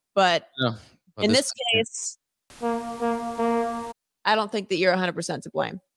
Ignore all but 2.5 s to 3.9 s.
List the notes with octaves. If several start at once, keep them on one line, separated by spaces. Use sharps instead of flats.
A#3
A#3
A#3